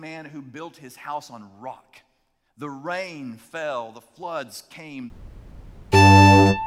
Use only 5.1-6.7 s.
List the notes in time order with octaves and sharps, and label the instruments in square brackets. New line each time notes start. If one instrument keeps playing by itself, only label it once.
[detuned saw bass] G2 [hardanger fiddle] A5